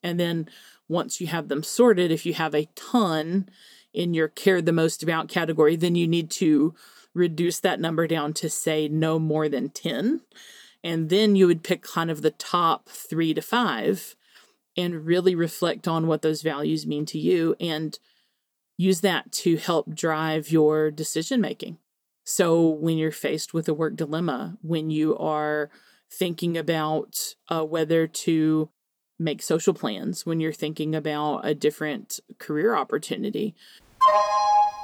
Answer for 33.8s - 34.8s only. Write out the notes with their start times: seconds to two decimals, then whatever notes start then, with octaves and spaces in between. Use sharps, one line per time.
34.01 C6
34.07 D#5
34.13 G#5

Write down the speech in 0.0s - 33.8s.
And then once you have them sorted, if you have a ton in your care the most about category, then you need to reduce that number down to say no more than 10. And then you would pick kind of the top three to five and really reflect on what those values mean to you and use that to help drive your decision making. So when you're faced with a work dilemma, when you are thinking about uh, whether to make social plans, when you're thinking about a different career opportunity,